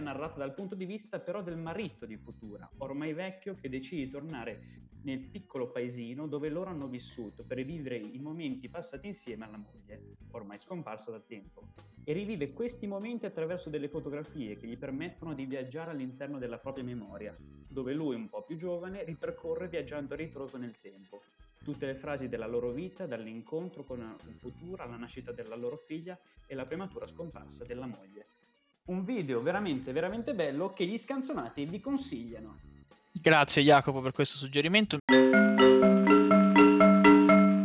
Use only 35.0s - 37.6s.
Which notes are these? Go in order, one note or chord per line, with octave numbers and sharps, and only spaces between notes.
C4 G4 C5
G#3
C4 G4 C5
G3
D4 G#4
G3
D4 G#4
G3
D4 G#4
G3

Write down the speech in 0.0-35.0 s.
è narrata dal punto di vista però del marito di Futura, ormai vecchio, che decide di tornare nel piccolo paesino dove loro hanno vissuto per rivivere i momenti passati insieme alla moglie, ormai scomparsa da tempo, e rivive questi momenti attraverso delle fotografie che gli permettono di viaggiare all'interno della propria memoria, dove lui, un po' più giovane, ripercorre viaggiando a ritroso nel tempo. Tutte le frasi della loro vita, dall'incontro con il futuro alla nascita della loro figlia e la prematura scomparsa della moglie. Un video veramente, veramente bello che gli scanzonati vi consigliano. Grazie Jacopo per questo suggerimento.